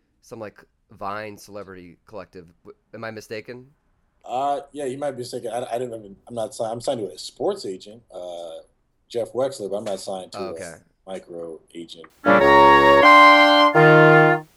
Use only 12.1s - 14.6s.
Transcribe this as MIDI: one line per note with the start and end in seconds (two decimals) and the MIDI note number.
12.26 12.38 46
12.26 12.38 49
12.26 12.38 55
12.26 12.38 57
12.26 12.38 61
12.26 12.38 62
12.40 13.02 37
12.40 13.02 73
12.40 13.02 82
13.03 13.68 62
13.03 13.68 77
13.03 13.68 79
13.03 13.68 84
13.75 14.35 51
13.75 14.35 65